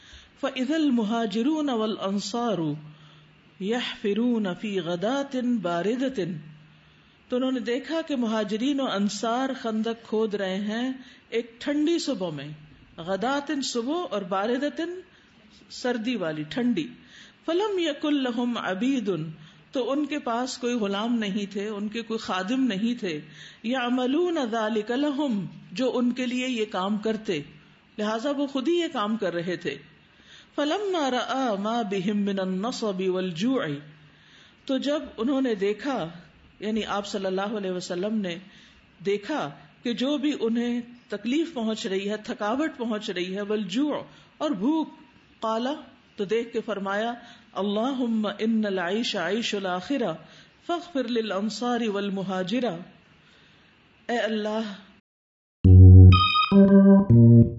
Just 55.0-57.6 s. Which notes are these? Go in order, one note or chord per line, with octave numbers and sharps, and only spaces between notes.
F#2
D#6
G3
G3
A#2